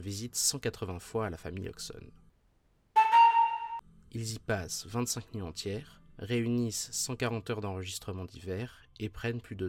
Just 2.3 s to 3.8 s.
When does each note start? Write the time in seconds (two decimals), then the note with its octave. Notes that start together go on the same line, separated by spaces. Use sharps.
2.96 A5
3.12 A#5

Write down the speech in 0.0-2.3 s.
visite 180 fois à la famille Oxon.